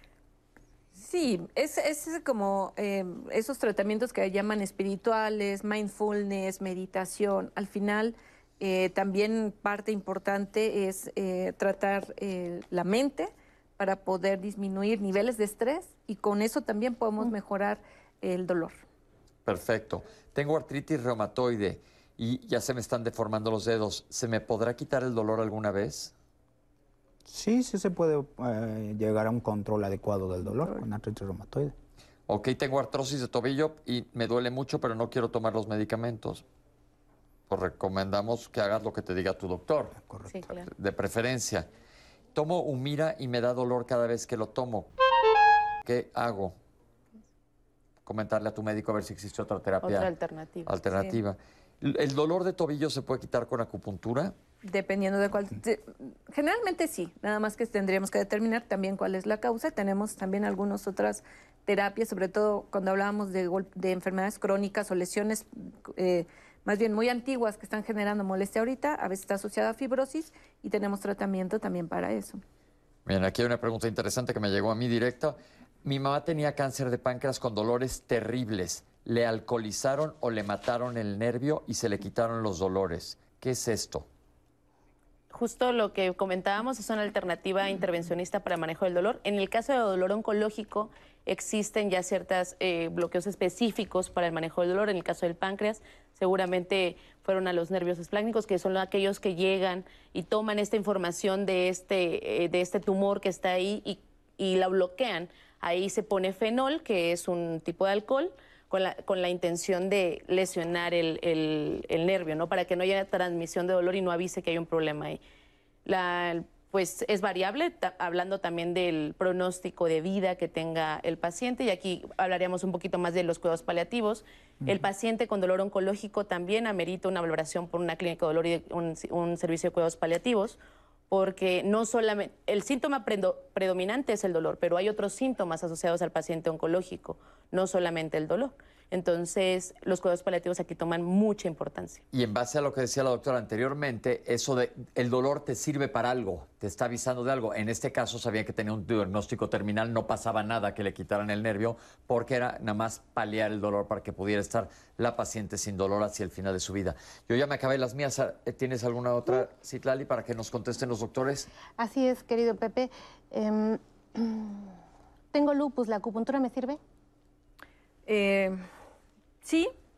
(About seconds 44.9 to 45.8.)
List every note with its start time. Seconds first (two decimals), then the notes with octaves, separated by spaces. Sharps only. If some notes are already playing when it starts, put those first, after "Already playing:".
45.00 C5
45.12 A#5
45.23 A4
45.35 G#5